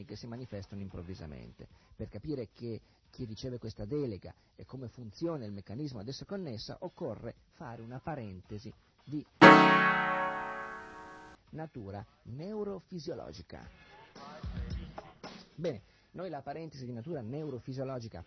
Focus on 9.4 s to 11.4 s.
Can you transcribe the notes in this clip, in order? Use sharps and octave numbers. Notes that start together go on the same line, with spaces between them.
D#3 F#3 A3 C#4 D#4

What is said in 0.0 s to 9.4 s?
che si manifestano improvvisamente. Per capire che chi riceve questa delega e come funziona il meccanismo ad essa connessa, occorre fare una parentesi di